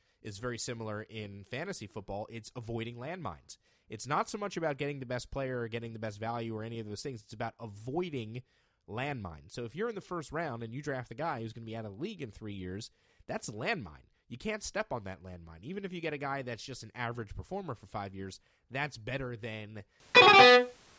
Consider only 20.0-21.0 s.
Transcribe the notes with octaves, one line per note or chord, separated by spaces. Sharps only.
B4
F#4
G#4
G4
B3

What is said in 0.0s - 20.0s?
is very similar in fantasy football. It's avoiding landmines. It's not so much about getting the best player or getting the best value or any of those things. It's about avoiding landmines. So if you're in the first round and you draft a guy who's going to be out of the league in three years, that's a landmine. You can't step on that landmine. Even if you get a guy that's just an average performer for five years, that's better than